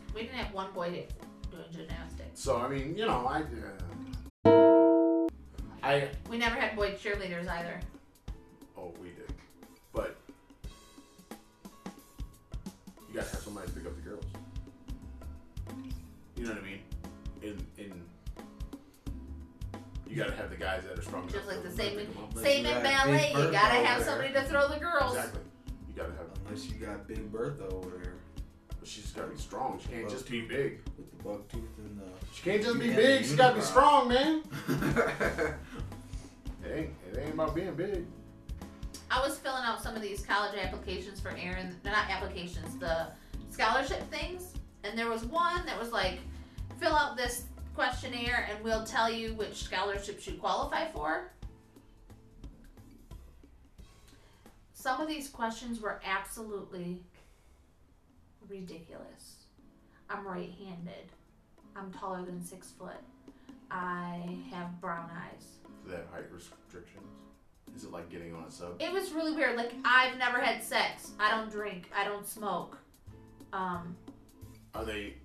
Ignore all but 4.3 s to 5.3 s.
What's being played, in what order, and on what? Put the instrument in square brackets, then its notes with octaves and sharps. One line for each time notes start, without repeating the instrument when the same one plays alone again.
[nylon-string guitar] E4 A#4